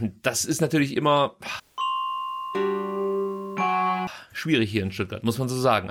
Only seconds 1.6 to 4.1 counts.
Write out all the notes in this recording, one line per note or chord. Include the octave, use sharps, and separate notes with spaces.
C6 C#6 F7
G3 D4 F#4 G4
F#3 F#5 G#5 C#6 D7